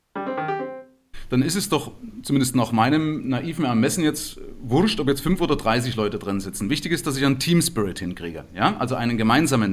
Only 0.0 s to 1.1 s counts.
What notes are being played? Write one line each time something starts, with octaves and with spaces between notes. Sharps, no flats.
G3
C4
D#3
G4
C4